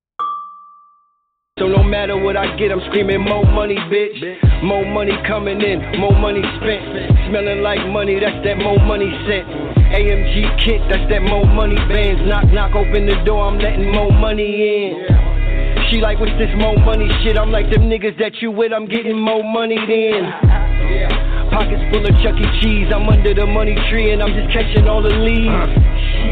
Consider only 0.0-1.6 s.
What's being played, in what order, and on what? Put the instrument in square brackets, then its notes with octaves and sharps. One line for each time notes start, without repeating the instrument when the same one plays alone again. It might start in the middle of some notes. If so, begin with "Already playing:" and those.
[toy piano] D6 D#6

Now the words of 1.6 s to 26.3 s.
So no matter what I get, I'm screaming more money, bitch. More money coming in, more money spent. Smelling like money, that's that more money scent. AMG kit, that's that more money bands. Knock, knock, open the door, I'm letting more money in. She like, what's this more money shit? I'm like, them niggas that you with, I'm getting more money than. Pockets full of Chuck E. Cheese, I'm under the money tree and I'm just catching all the leaves.